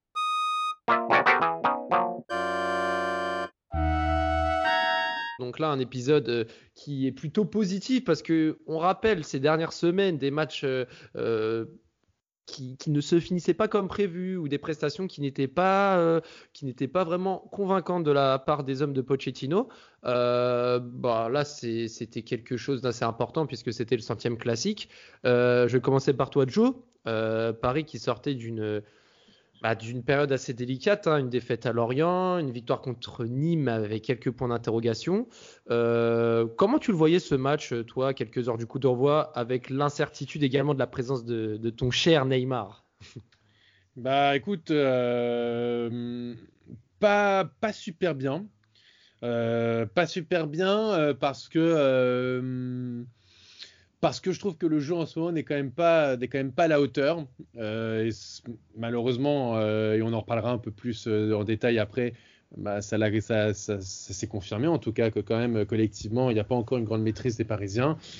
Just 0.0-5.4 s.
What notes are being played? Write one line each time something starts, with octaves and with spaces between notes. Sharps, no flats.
D#6
A#3 F4 D5 E5
C#2 G2 C3 C#4 F#4 D5
B3 F#4 G4 A4 A#4 C5
E3 G#4
B3 C#4 D#4
F3 F#3 A#3
F#2 F4 D5 G6
D#2 D#4 E5 F#5
A#5 G6 G#6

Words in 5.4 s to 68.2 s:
Donc là, un épisode euh, qui est plutôt positif parce que on rappelle ces dernières semaines des matchs euh, qui, ne se finissaient pas comme prévu ou des prestations qui n'étaient pas, euh, qui n'étaient pas vraiment convaincantes de la part des hommes de Pochettino. Euh, bah là, c'était quelque chose d'assez important puisque c'était le centième classique. Euh, je commencer par toi, Joe. Paris qui sortait d'une bah, d'une période assez délicate, hein, une défaite à Lorient, une victoire contre Nîmes avec quelques points d'interrogation. Euh, comment tu le voyais ce match, toi, quelques heures du coup d'envoi, avec l'incertitude également de la présence de, de ton cher Neymar? Bah écoute, euh, pas, pas super bien. Euh, pas super bien euh, parce que euh, parce que je trouve que le jeu en ce moment n'est quand même pas n'est quand même pas à la hauteur. Euh, malheureusement, euh, et on en reparlera un peu plus euh, en détail après, bah, ça, s'est confirmé en tout cas que quand même collectivement, il n'y a pas encore une grande maîtrise des Parisiens.